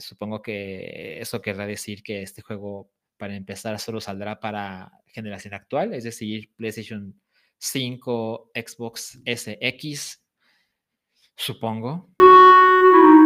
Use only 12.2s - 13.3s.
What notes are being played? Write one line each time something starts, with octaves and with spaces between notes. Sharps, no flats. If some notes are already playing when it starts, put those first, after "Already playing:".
Already playing: F#4
F#4
E4
D#4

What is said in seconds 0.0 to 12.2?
Eh, supongo que eso querrá decir que este juego, para empezar, solo saldrá para generación actual, es decir, PlayStation 5, Xbox SX, supongo.